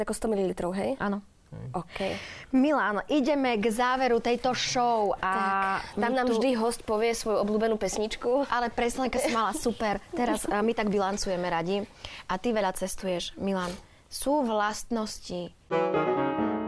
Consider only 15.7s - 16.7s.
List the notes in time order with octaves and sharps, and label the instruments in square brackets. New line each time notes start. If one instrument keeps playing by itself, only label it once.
[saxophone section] E3 [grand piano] F#3
[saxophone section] D#3 [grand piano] G#4
[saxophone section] B2
[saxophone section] C#3 [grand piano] D#4
[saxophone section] G#2 [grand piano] A3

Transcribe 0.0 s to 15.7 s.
ako 100 ml, hej? Áno. OK. Milán, ideme k záveru tejto show a Tam my nám tu- vždy host povie svoju obľúbenú pesničku. Ale presne, keď si mala super. Teraz eh, my tak bilancujeme radi a ty veľa cestuješ. Milan, sú vlastnosti